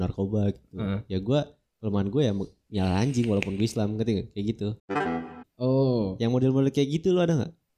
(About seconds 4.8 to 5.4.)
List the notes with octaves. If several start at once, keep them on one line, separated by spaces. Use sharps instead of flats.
G2
D3
G3
E2